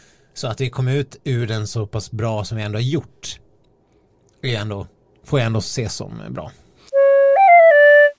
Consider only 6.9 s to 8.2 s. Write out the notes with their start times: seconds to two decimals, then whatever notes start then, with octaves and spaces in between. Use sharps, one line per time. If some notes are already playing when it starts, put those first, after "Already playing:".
6.93 C#5
7.36 G5
7.48 F5
7.59 E5
7.71 D5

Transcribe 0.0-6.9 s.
Så att vi kom ut ur den så pass bra som vi ändå har gjort är ändå, får jag ändå se som bra.